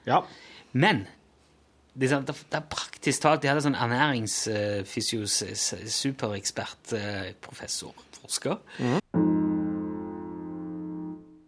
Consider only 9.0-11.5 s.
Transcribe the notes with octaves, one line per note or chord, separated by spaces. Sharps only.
F2 G#2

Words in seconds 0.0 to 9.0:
Ja. Men det er, praktisk talt De hadde sånn ernæringsfysios superekspert, eh, professor, forsker,